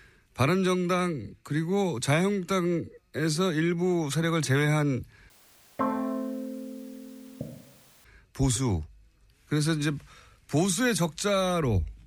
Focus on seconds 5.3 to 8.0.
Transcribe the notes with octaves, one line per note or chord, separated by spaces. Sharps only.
A3 C4